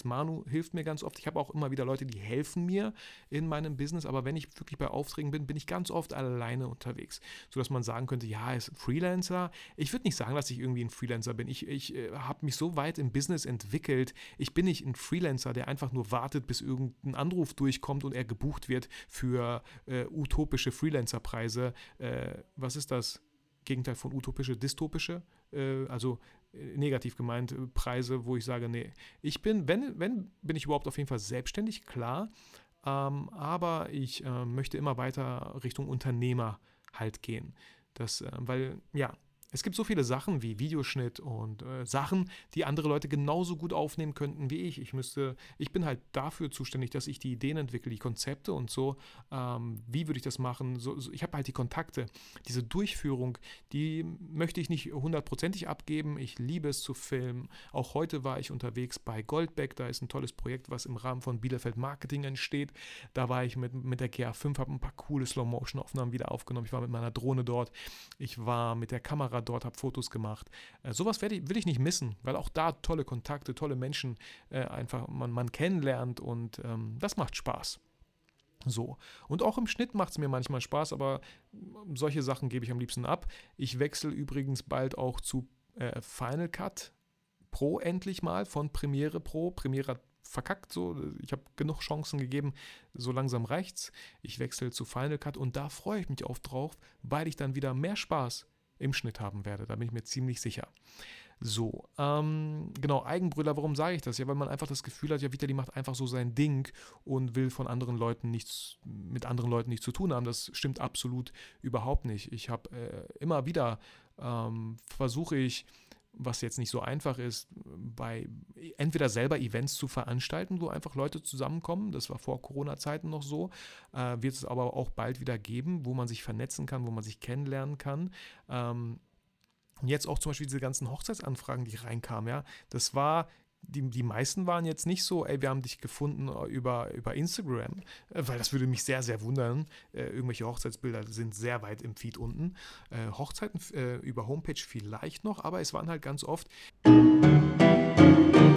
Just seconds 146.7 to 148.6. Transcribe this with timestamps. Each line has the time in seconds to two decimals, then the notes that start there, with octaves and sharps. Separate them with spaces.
146.85 C2 B2 G#3 D#4
147.23 D#2 D3 F#3
147.60 E3 G3 B3 E4
147.97 F#2 D3 F3 G#3 C#4 D#4
148.15 E4
148.33 D3 F3 A#3 D#4 E4 G4